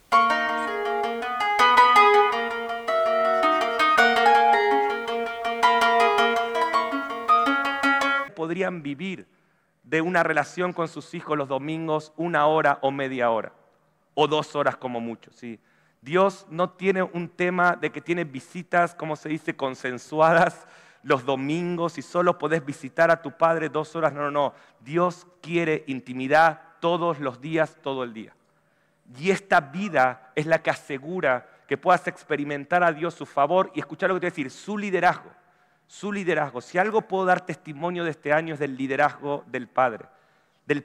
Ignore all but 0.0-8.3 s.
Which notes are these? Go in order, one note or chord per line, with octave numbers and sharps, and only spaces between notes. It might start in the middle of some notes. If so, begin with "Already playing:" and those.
A#3 C#6
D#4
A#3
G#4
A#3
A#3
B3
G#4
B3
B3 B5
G#4
B3
A#3
A#3
A#3
F#4 E5
A#3
F#4
D#4
A#3
D#4
A#3 F#5
A#3
G#5
A#3
G#4 A#5
C#4
A#3
A#3
A#3
A#3
A#3 B5
A#3
G#4
A#3
A#3
E4
B5
A#3 C#6
C#4
A#3
A#3 D#6
C#4
C#4
C#4
C#4